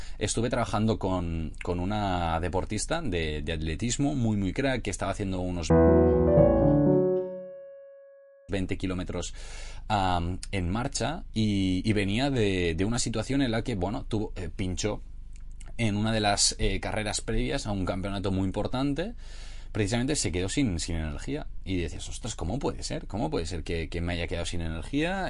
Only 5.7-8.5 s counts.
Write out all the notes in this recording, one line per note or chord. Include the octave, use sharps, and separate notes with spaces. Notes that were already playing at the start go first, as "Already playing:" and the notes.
Already playing: E2 E4 B4
F#3
E2
D5
A1 C#5
D3
F#3